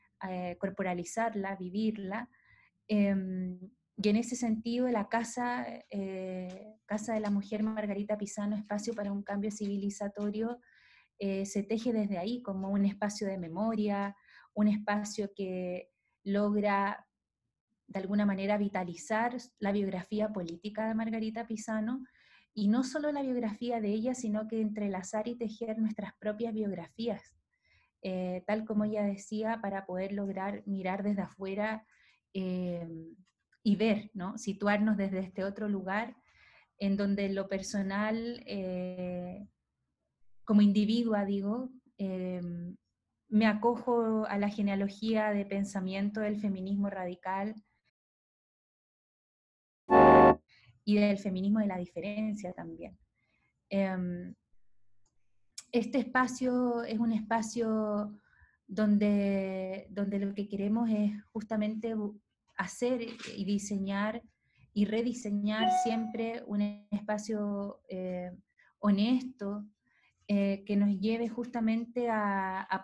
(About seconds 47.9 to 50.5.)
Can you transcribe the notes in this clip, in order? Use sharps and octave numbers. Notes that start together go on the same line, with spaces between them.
D#2 G#3 A#3 C#4 F#4 A5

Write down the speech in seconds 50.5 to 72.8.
y del feminismo de la diferencia también. Em, este espacio es un espacio donde, donde lo que queremos es justamente hacer y diseñar y rediseñar siempre un espacio eh, honesto eh, que nos lleve justamente a,